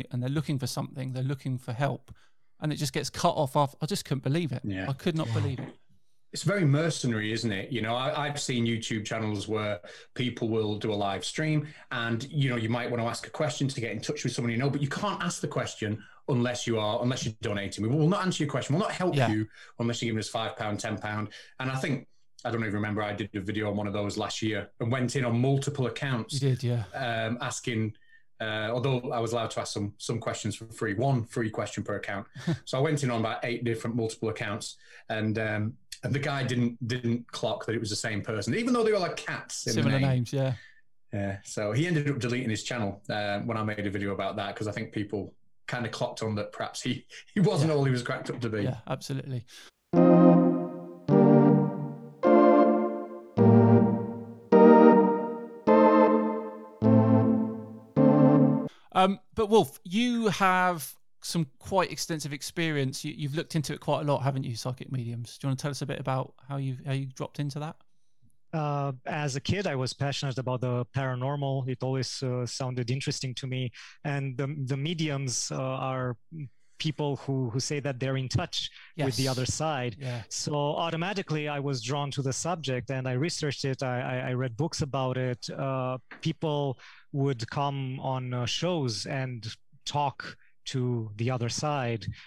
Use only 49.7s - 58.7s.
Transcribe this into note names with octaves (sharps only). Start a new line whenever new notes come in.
F3 C4 D#4
D3 G3 A#3
A3 D4 F4 C5
A2 G3 A#3
G3 A#3 D#4 A#4
A3 D#4 A4 C5
A2 A3 C4
D3 A3 C4